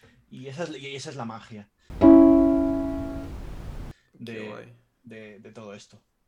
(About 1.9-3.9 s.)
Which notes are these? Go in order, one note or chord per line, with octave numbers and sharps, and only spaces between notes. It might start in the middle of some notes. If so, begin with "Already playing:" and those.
C#4 E4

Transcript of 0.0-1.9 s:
Y esa es, y esa es la magia